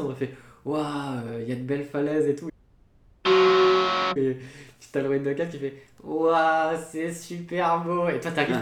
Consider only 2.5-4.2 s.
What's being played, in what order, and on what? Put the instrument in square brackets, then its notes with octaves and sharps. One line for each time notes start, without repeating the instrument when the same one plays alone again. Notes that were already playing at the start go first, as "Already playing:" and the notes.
[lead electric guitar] F#3 F4 [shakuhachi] F#4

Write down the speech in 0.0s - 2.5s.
On aurait fait, waouh, il y a de belles falaises et tout.